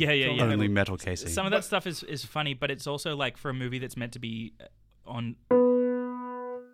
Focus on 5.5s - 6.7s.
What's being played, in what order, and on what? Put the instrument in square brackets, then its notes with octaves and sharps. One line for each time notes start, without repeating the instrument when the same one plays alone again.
[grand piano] B3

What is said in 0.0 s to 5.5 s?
Yeah, yeah, yeah. Only metal, Casey. Some of that stuff is is funny, but it's also like for a movie that's meant to be uh, on